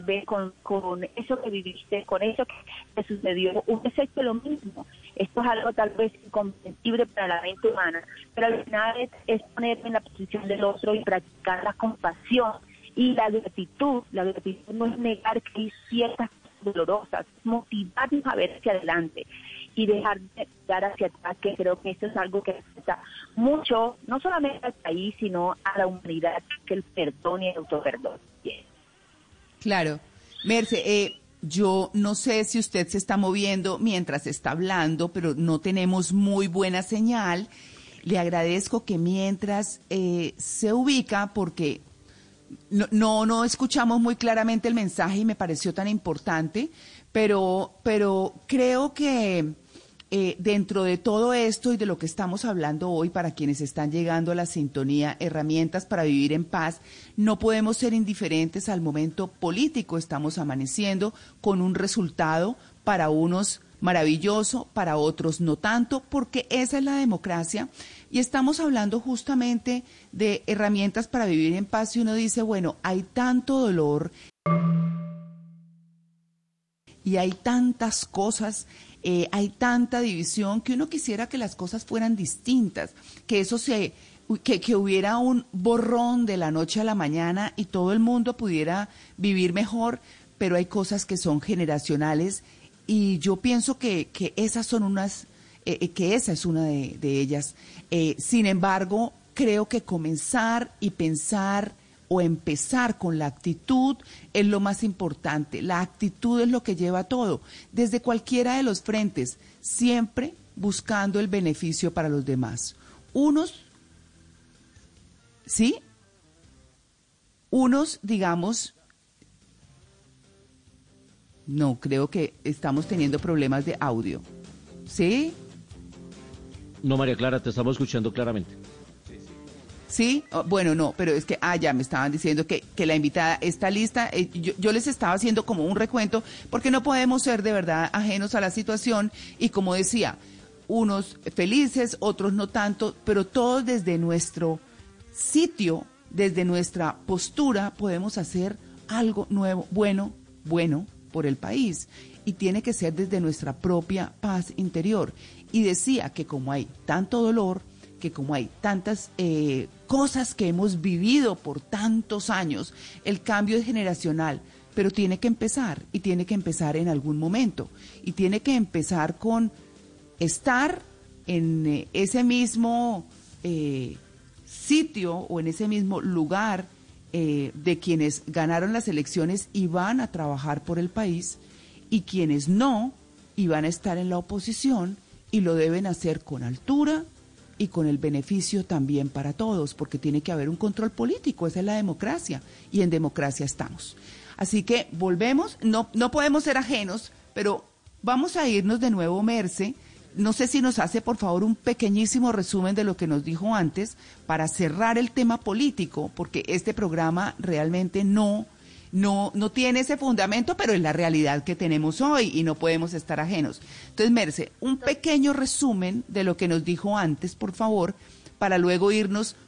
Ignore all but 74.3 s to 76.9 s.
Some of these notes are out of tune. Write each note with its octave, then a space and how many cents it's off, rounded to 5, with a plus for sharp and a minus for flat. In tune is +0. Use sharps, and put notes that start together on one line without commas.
E3 +20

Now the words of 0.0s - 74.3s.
vez con, con eso que viviste, con eso que te sucedió, hubiese hecho lo mismo. Esto es algo tal vez incomprensible para la mente humana, pero al final es, es ponerme en la posición del otro y practicar la compasión y la gratitud. La gratitud no es negar que hay ciertas dolorosas, motivarnos a ver hacia adelante y dejar de dar hacia atrás, que creo que esto es algo que afecta mucho, no solamente al país, sino a la humanidad, que el perdón y el autoperdón. Claro. Merce, eh, yo no sé si usted se está moviendo mientras está hablando, pero no tenemos muy buena señal. Le agradezco que mientras eh, se ubica, porque no, no, no escuchamos muy claramente el mensaje y me pareció tan importante, pero, pero creo que eh, dentro de todo esto y de lo que estamos hablando hoy, para quienes están llegando a la sintonía, herramientas para vivir en paz, no podemos ser indiferentes al momento político. Estamos amaneciendo con un resultado para unos maravilloso, para otros no tanto, porque esa es la democracia. Y estamos hablando justamente de herramientas para vivir en paz y uno dice, bueno, hay tanto dolor